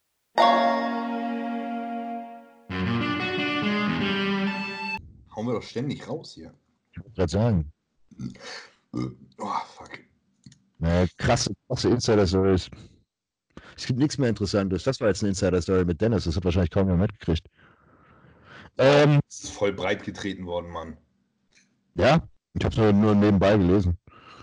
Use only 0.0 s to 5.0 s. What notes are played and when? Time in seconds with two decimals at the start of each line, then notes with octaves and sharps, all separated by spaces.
0.38 A#3 C#4 C#5 F5 A#5
2.70 F#2
2.86 A#2
3.01 D4
3.20 F#4
3.39 D4
3.63 G#3
3.88 E2
4.01 G3
4.47 A5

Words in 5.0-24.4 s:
Hauen wir doch ständig raus hier. Ich wollte gerade sagen. Oh, fuck. Naja, krasse, krasse Insider-Stories. Es gibt nichts mehr Interessantes. Das war jetzt eine Insider-Story mit Dennis. Das hat wahrscheinlich kaum jemand mitgekriegt. Ähm, das ist voll breit getreten worden, Mann. Ja, ich habe es nur, nur nebenbei gelesen.